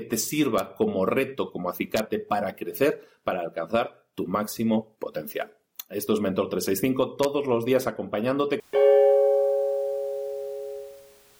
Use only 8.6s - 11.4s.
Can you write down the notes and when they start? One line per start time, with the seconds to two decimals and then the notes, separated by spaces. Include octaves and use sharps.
8.73 G#4 C#5 G5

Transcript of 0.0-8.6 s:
te sirva como reto, como acicate para crecer, para alcanzar tu máximo potencial. Esto es Mentor 365, todos los días acompañándote